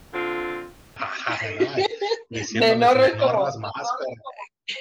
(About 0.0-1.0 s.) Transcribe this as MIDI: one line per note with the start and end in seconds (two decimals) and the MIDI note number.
0.13 0.67 50
0.13 0.67 60
0.13 0.67 65